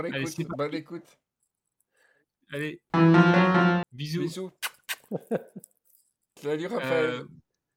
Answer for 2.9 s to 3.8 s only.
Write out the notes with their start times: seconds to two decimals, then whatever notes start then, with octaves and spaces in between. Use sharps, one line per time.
2.94 E3
3.14 F3
3.34 F#3
3.54 F3